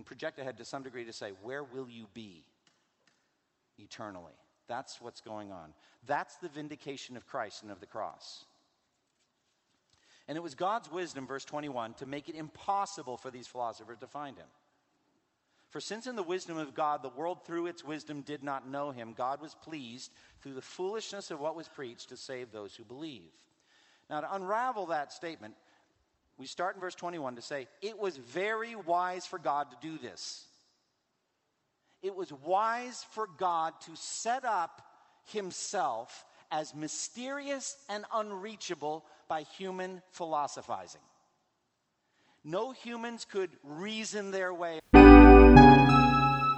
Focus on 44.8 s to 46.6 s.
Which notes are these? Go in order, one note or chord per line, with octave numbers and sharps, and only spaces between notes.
A1 B3 D4 G4 F#5 D#7
C#3 G#5
E6